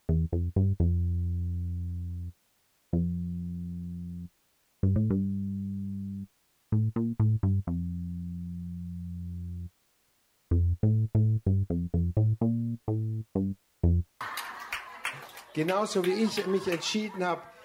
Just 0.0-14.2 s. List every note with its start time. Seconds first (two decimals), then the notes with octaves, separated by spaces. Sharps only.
0.09 E2
0.32 F2
0.56 G2
0.80 F2
2.93 F2
4.83 G2
4.96 A2
5.10 G2
6.72 A2
6.96 A#2
7.20 A2
7.43 G2
7.67 F2
10.51 F2
10.83 A2
11.15 A2
11.46 G2
11.70 F2
11.94 F2
12.17 A2
12.41 A#2
12.88 A2
13.35 G2
13.83 F2